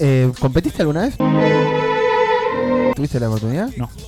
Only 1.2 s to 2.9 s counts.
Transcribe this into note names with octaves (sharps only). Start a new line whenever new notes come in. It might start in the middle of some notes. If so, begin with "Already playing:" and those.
Already playing: D#3 G#3 C4 D#4
A4 B4
A4 B4
E2 B2 G#3 B3 D4 A#4 C5